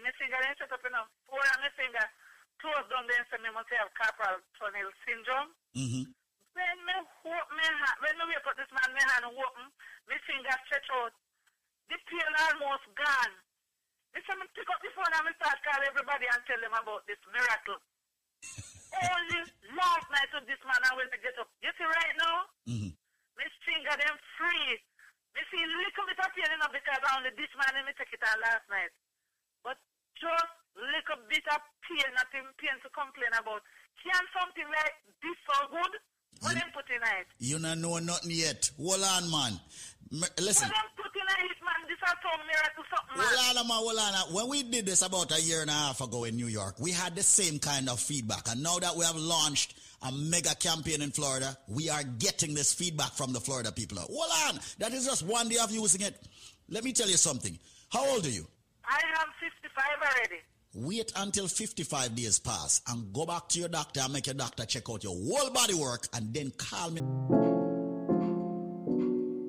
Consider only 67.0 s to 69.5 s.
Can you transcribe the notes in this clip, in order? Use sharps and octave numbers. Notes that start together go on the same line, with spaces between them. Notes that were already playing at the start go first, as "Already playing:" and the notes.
Already playing: C3 D#3
F3 A3 C#4 E4
F3 G#3 C4 F4
F#3 B3 D4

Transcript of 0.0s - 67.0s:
my finger ain't shut up enough. Four on my finger, close down there and say me must have carpal tunnel syndrome. Mm-hmm. When me open my hand, when me wake up this man, my hand open, my finger stretch out. The pain almost gone. This time I pick up the phone and I start call everybody and tell them about this miracle. Only last night of this man I will get up. You see right now, Mm-hmm. my finger them free. Me see little bit of pain enough because only this man and me take it out last night. But just little bit of pain, nothing pain to complain about. Can something like this so good? What them put in it? You not know nothing yet. Hold on, man. Listen. What them put in it, man? This is some miracle something, man. Hold on, man, hold on. When we did this about a year and a half ago in New York, we had the same kind of feedback. And now that we have launched a mega campaign in Florida, we are getting this feedback from the Florida people. Hold on. That is just one day of using it. Let me tell you something. How old are you? I am 55 already. Wait until 55 days pass and go back to your doctor and make your doctor check out your whole body work and then call me